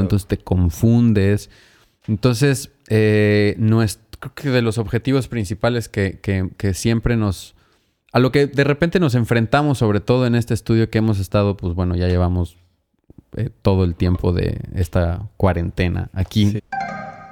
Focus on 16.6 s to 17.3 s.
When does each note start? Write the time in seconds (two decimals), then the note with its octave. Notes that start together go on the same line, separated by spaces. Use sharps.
16.73 G5
16.81 F5
16.89 D#5